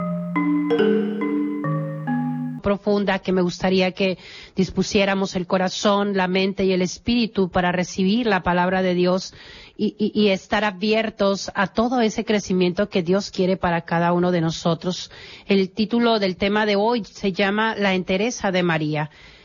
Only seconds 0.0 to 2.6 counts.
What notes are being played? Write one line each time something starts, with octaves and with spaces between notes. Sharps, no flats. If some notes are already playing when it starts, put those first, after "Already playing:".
Already playing: F3
D4
A#4
G#3 G4 A4
D4
D#3
B3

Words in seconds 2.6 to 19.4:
profunda que me gustaría que dispusiéramos el corazón, la mente y el espíritu para recibir la palabra de Dios y, y estar abiertos a todo ese crecimiento que Dios quiere para cada uno de nosotros. El título del tema de hoy se llama La entereza de María.